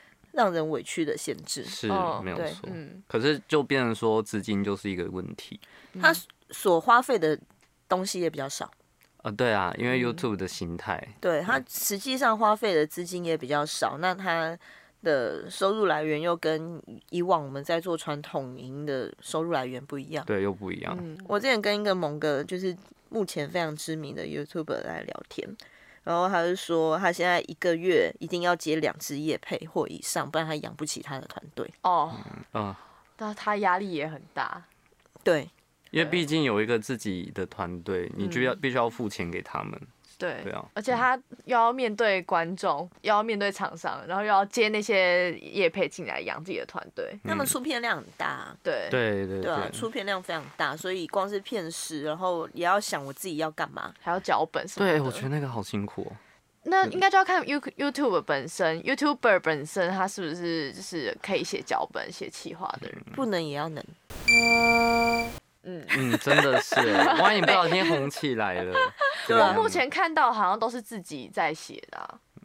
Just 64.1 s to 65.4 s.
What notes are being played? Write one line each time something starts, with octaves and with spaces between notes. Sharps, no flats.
A#3 D7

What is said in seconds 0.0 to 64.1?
让人委屈的限制，是没有错。嗯，可是就变成说资金就是一个问题，他所花费的。东西也比较少，呃，对啊，因为 YouTube 的形态，嗯，对它实际上花费的资金也比较少，那它 的收入来源又跟以往我们在做传统营的收入来源不一样，对，又不一样。嗯，我之前跟一个某个就是 目前非常知名的 YouTuber 来聊天，然后他就说他现在一个月一定要接两支业配或以上，不然他养不起他的团队。哦，嗯，那他压力也很大，对。因为毕竟有一个自己的团队，你就要必须要付钱给他们。对，对啊，而且他又要面对观众，又要面对厂商，然后又要接那些业配进来养自己的团队。他们出片量很大，对对对对啊，出片量非常大，所以光是片时，然后也要想我自己要干嘛，还要脚本什么的。对，我觉得那个好辛苦哦。那应该就要看 You YouTube 本身，YouTuber 本身他是不是就是可以写脚本、写企划的人，不能也要能。